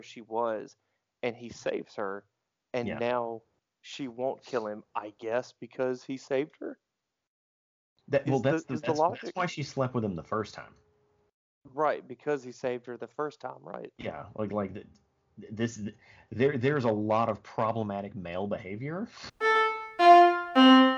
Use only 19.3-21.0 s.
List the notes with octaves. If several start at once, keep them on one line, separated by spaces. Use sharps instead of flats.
A4
F4
C4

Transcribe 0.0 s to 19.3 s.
she was, and he saves her, and Yeah. now she won't kill him. I guess because he saved her. That, well, that's the, the that's, logic- that's why she slept with him the first time. Right, because he saved her the first time, right? Yeah, like like the, this there there's a lot of problematic male behavior